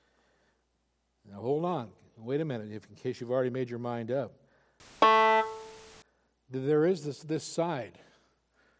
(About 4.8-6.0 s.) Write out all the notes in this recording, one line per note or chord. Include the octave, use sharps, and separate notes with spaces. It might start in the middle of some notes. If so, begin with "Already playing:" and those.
A3